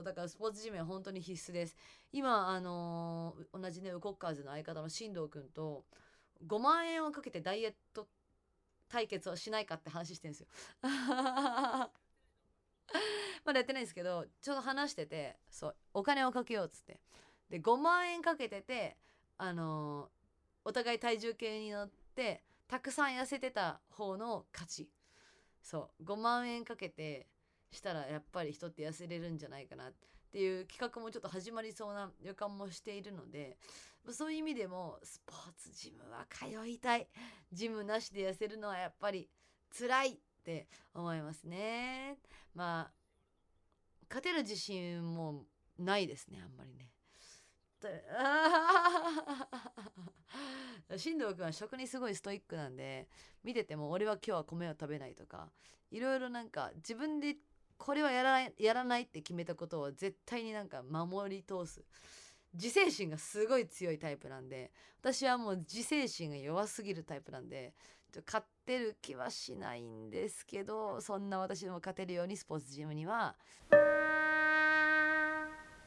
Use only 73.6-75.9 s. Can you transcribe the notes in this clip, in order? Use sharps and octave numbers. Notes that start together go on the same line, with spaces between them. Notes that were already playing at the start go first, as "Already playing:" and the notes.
D#4 D5